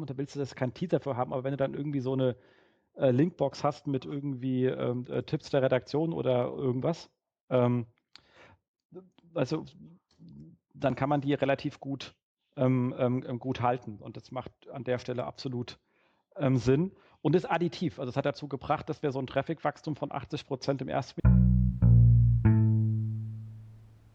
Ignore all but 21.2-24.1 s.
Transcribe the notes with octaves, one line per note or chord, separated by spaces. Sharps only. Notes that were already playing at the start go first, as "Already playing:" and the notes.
B1
A#1
A2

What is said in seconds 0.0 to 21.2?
Und da willst du das kein Teaser für haben, aber wenn du dann irgendwie so eine äh, Linkbox hast mit irgendwie ähm, äh, Tipps der Redaktion oder irgendwas, ähm, also dann kann man die relativ gut, ähm, ähm, gut halten. Und das macht an der Stelle absolut ähm, Sinn und ist additiv. Also es hat dazu gebracht, dass wir so ein Traffic-Wachstum von 80 Prozent im ersten